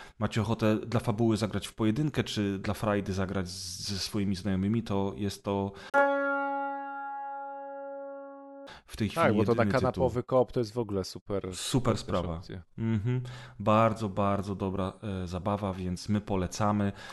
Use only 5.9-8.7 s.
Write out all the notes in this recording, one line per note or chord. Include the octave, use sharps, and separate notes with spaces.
C#4 C#5